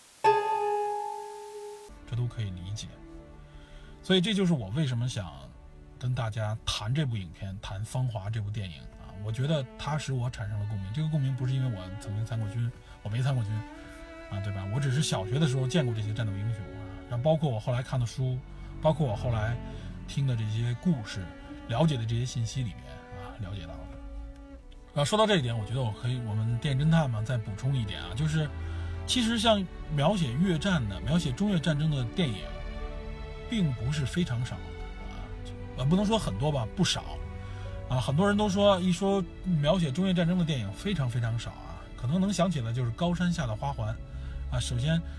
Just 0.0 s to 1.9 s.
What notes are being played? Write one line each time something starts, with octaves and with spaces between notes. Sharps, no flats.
G#4 A5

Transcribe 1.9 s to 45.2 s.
这都可以理解。所以这就是我为什么想跟大家谈这部影片，谈《芳华》这部电影。我觉得它使我产生了共鸣。这个共鸣不是因为我曾经参过军，我没参过军，啊，对吧？我只是小学的时候见过这些战斗英雄啊，然后包括我后来看的书，包括我后来听的这些故事，了解的这些信息里面啊，了解到的。啊，说到这一点，我觉得我可以，我们电影侦探嘛，再补充一点啊，就是其实像描写越战的、描写中越战争的电影，并不是非常少啊，呃，不能说很多吧，不少啊。很多人都说，一说描写中越战争的电影，非常非常少啊。可能能想起来就是《高山下的花环》啊。首先，